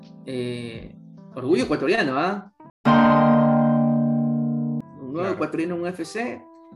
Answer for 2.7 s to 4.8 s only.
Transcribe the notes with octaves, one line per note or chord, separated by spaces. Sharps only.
D3 A#3 D#5 G5 A#5 C6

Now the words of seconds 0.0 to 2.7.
eh, Orgullo ecuatoriano, ¿ah?